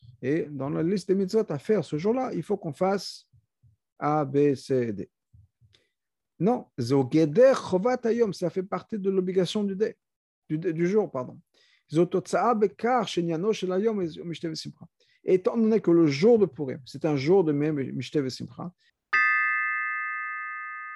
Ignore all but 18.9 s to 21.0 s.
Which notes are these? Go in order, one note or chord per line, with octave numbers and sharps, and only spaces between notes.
D#6 G6 A6 B6 C7 E7